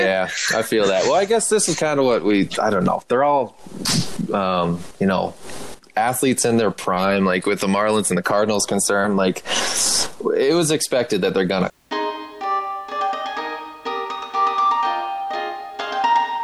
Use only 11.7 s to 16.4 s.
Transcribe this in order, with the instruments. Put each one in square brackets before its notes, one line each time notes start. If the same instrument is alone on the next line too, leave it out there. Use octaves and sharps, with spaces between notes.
[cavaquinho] D#4 G#4 D#5 C6
G4 D5
G#4 D5
G5
D#5
G#5
D#4 A#4 D#5 D#6
G4 A#4 D5 D#6
D#6
D#6
G4 A#4 D5 D6
D#6
D6
A#5
F4 C5 D#5 G5
F4 G#4 D#5
G#4 C5 D#5 F5
G5
A#5
A#5